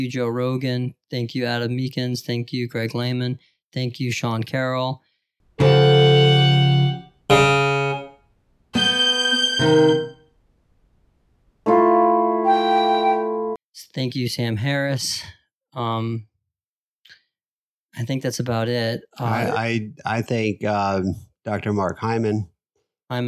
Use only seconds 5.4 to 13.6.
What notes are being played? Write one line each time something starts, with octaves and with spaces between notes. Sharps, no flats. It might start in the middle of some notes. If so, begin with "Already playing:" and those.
C#3 F3 G4 A4 F#5
C#3
B3 G6
C3 D#3
A3 E4 F4
G5